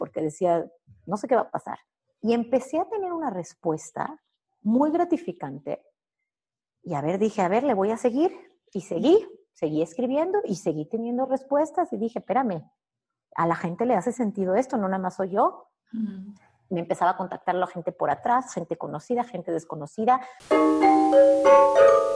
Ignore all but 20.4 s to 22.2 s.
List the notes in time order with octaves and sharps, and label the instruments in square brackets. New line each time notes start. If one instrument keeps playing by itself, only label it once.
[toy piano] D#4 G4 A#4 D#5
D#4 F#4 G5
C#5
G4 C5 C#5 A5 C#6
A4 A#4 C5 C#5 E5
D6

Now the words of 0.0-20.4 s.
Porque decía, no sé qué va a pasar. Y empecé a tener una respuesta muy gratificante. Y a ver, dije, a ver, le voy a seguir. Y seguí, seguí escribiendo y seguí teniendo respuestas. Y dije, espérame, a la gente le hace sentido esto, no nada más soy yo me empezaba a contactar la gente por atrás, gente conocida, gente desconocida.